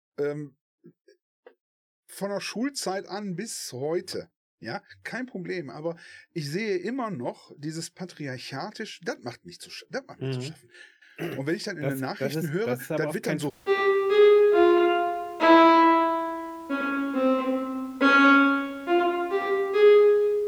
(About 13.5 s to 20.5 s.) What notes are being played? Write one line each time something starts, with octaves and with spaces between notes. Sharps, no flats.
G4
G#4
F4
E4
C#4
C4
C#4
F4
G4
G#4